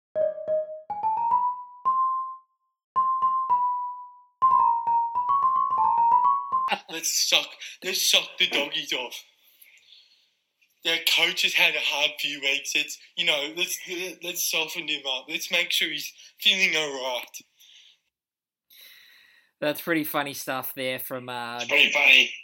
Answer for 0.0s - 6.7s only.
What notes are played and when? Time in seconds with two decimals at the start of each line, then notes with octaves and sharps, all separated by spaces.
0.16 D#5
0.21 D5
0.48 D#5
0.90 G#5
1.03 A5
1.17 A#5
1.31 B5
1.85 C6
2.96 C6
3.22 C6
3.50 B5
4.42 C6
4.51 B5
4.60 A#5
4.87 A#5
5.15 B5
5.29 C#6
5.43 C6
5.56 C#6
5.71 C6
5.78 A5
5.84 A#5
5.98 A#5
6.12 B5
6.25 C#6
6.52 C6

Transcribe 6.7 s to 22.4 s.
Let's suck. Let's suck the doggies off. Their coach has had a hard few weeks. It's you know. Let's let's soften him up. Let's make sure he's feeling alright. That's pretty funny stuff there from uh, pretty funny.